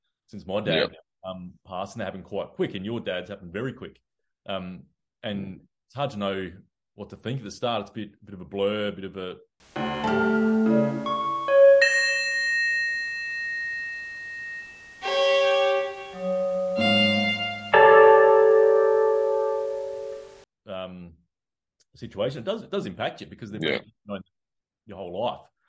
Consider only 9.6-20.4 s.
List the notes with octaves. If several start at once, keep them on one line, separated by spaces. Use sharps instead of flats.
D2
A3 G4 A5 F6
C#3 E4 D5
C#6
C#5
A#6 E7
G4 C#5
F#3 C#5 D#6
G#2 F5
G4 A4 C#5 D5 A5 A#5